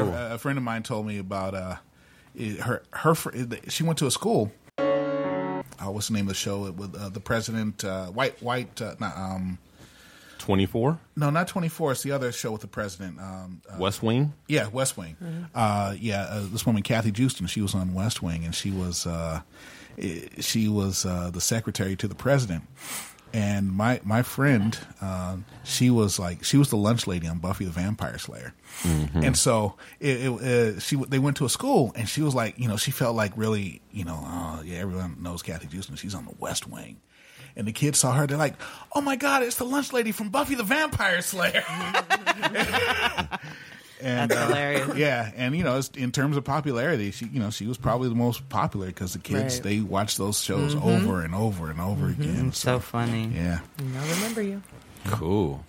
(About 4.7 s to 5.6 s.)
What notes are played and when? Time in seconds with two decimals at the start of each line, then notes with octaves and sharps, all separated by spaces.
4.78 D3 C#4
5.24 F#3